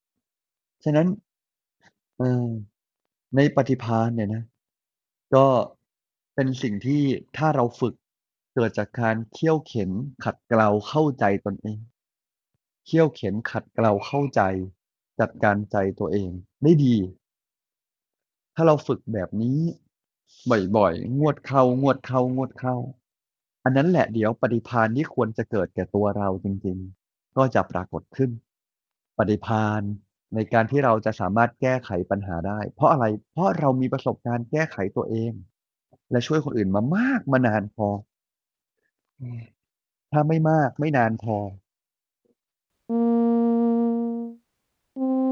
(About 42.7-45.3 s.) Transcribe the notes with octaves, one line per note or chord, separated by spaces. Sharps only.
A#3
C4